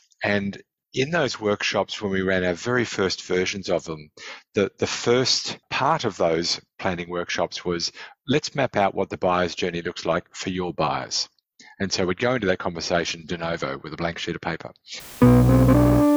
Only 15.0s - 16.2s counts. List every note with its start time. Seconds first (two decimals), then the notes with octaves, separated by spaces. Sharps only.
15.22 B1 B2 B3
15.49 C4
15.68 C4
15.74 D4